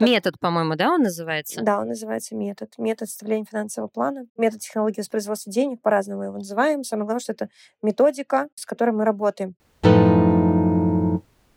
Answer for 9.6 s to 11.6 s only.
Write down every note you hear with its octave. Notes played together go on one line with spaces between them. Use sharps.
F#2 A2 F3 D#4 A4 B4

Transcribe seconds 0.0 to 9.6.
Метод, по-моему, да, он называется? Да, он называется метод. Метод составления финансового плана, метод технологии воспроизводства денег, по-разному его называем. Самое главное, что это методика, с которой мы работаем.